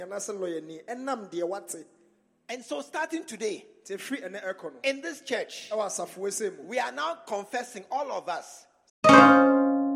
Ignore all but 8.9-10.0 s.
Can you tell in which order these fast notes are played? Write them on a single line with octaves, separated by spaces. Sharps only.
D#5 C#4 C5 F4